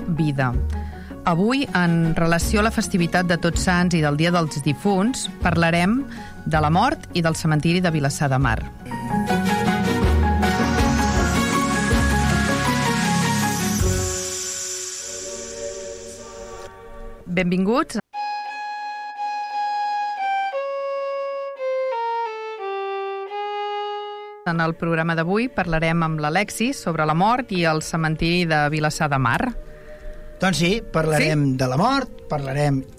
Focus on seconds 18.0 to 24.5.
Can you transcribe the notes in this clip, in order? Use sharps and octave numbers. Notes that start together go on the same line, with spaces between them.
G#5
G#5
G#5
G#5
G5
C#5
C5
A#4
A4
G4
G#4